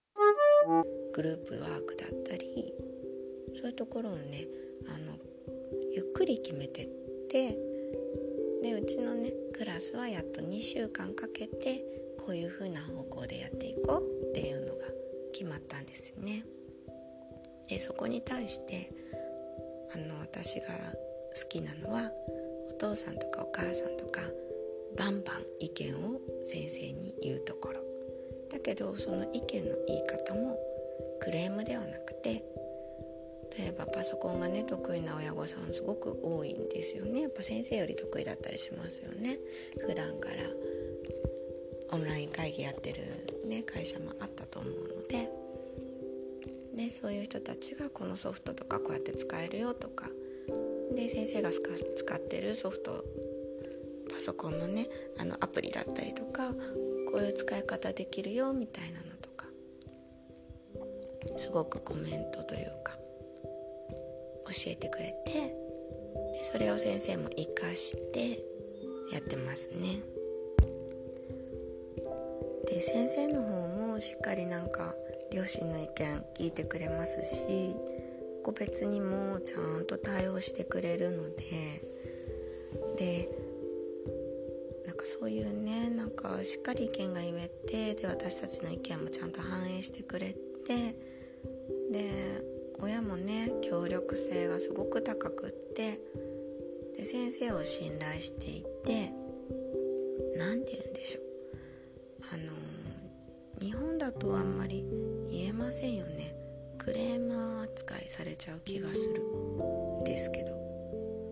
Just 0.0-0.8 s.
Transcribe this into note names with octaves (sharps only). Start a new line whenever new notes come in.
G#4
D5
E3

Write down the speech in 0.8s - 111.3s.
グループワークだったりそういうところをねあのゆっくり決めてって でうちのねクラスはやっと2週間かけて こういう風な方向でやっていこうっていうのが決まったんですね。でそこに対してあの私が好きなのはお父さんとかお母さんとかバンバン意見を先生に言うところ。だけどその意見の言い方もクレームではなくて例えばパソコンがね得意な親御さんすごく多いんですよね。やっぱ先生より得意だったりしますよね。普段から。オンライン会議やってる、ね、会社もあったと思うので。でそういう人たちがこのソフトとかこうやって使えるよとか。で先生が使ってるソフトパソコンのねあのアプリだったりとかこういう使い方できるよみたいなのとか。すごくコメントというか教えてくれて。でそれを先生も活かしてやってますね。で先生の方もしっかりなんか両親の意見聞いてくれますし個別にもちゃんと対応してくれるのででなんかそういうねなんかしっかり意見が言えてで私たちの意見もちゃんと反映してくれてで親もね協力性がすごく高くってで先生を信頼していて何て言うんでしょう。あの日本だとあんまり言えませんよね。クレーマー扱いされちゃう気がするんですけど。